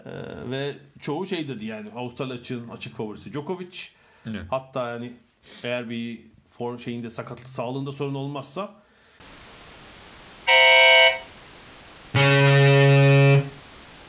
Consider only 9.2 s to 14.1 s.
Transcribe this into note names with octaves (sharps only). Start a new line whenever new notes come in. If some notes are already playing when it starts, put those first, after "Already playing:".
C5 E5 F#5 G5 A#5 B5
C#3 C#4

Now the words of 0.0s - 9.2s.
E, ve çoğu şey dedi yani Avustralya açığın açık favorisi Djokovic. Evet. Hatta yani eğer bir form şeyinde sakatlık sağlığında sorun olmazsa